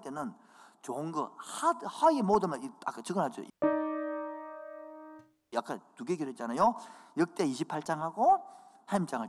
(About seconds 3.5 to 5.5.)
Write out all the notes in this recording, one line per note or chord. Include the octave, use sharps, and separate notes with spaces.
D#4 D5